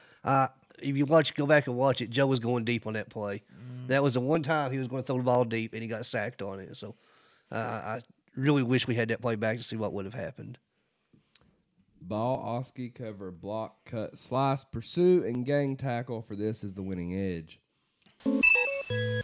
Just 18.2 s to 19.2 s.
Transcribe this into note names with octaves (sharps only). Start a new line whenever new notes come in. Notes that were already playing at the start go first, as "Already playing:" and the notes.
A3 C4 C#4
B5 E7
B4 G#5 A#5
C#5
A2 B4 G#6